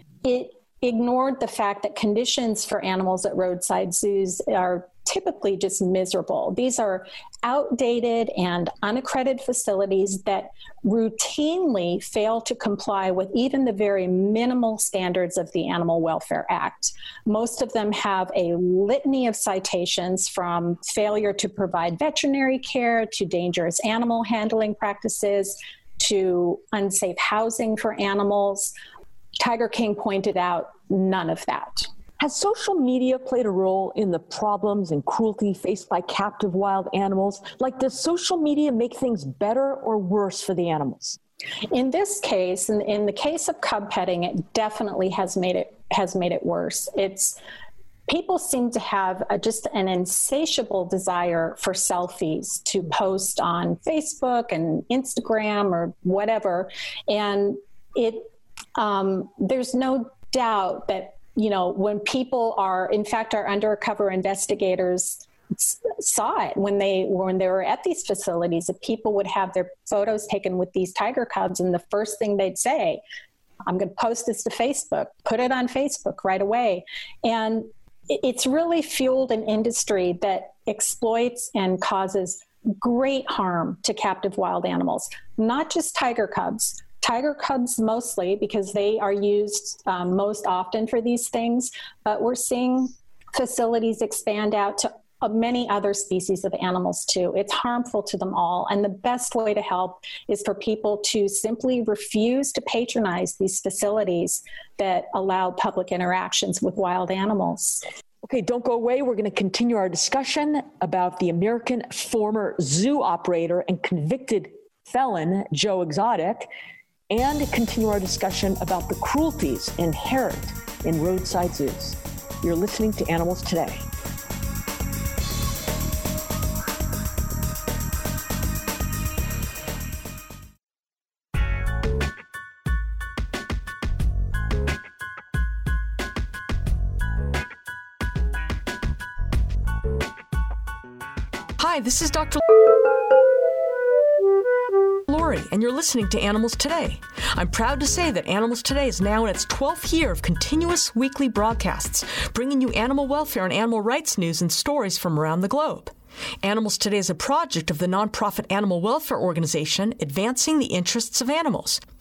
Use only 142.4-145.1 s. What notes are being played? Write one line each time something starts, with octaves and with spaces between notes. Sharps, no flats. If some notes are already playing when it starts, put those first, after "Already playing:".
Already playing: E5
A4
C5
A#4
B4 G#5
B4 C5
E5
B4
D5
G4
B4
G4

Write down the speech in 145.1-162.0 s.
Lori, and you're listening to Animals Today. I'm proud to say that Animals Today is now in its 12th year of continuous weekly broadcasts, bringing you animal welfare and animal rights news and stories from around the globe. Animals Today is a project of the nonprofit animal welfare organization Advancing the Interests of Animals.